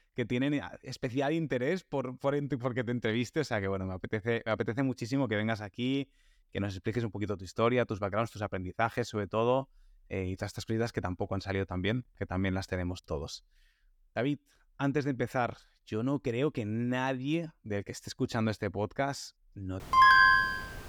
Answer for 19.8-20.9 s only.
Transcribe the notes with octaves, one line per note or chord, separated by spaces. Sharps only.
C6
G#6
G6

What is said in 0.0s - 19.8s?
que tienen eh, especial interés por, por, porque te entreviste, o sea que bueno, me apetece, apetece muchísimo que vengas aquí, que nos expliques un poquito tu historia, tus backgrounds, tus aprendizajes, sobre todo, eh, y todas estas cositas que tampoco han salido tan bien, que también las tenemos todos. David, antes de empezar, yo no creo que nadie del que esté escuchando este podcast no